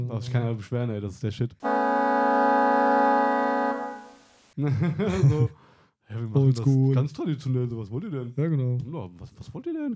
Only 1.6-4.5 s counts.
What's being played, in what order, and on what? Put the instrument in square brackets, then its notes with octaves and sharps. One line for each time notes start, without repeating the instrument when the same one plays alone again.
[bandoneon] A3 B3 C#4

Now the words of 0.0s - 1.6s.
Ja, darf sich keiner beschweren, ey, das ist der Shit.